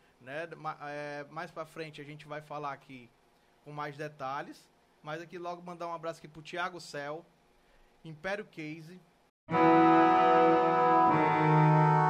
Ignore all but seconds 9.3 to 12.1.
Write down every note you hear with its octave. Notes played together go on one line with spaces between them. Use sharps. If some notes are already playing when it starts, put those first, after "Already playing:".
E3 F#3 B3 E4
D#3 D#4 F#4 A4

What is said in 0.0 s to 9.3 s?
né? É, mais para frente a gente vai falar aqui com mais detalhes, mas aqui logo mandar um abraço aqui pro Thiago Cel, Império Case,